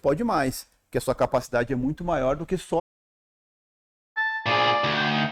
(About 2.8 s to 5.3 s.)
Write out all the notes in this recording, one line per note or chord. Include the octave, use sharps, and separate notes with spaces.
A5
A#2 G#4 D5
D2
G5
D#4